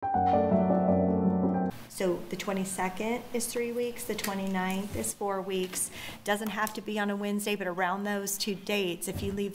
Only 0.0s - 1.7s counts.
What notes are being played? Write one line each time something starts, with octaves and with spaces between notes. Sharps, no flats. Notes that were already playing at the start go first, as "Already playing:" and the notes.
G5
F#2 F#5
A3 D5
F#3 E5
C4 D5
F#2 D5
A3
F#3
C4
G5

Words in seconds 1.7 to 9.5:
so the 22nd is three weeks, the 29th is four weeks, doesn't have to be on a Wednesday, but around those two dates, if you leave